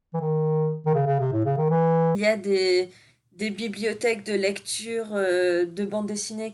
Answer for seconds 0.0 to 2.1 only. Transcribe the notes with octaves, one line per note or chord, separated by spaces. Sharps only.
E3
D#3
D#3
C#3
C#3
C3
A2
C#3
D#3
E3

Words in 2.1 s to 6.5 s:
y a des, bibliothèques de lecture de bandes dessinées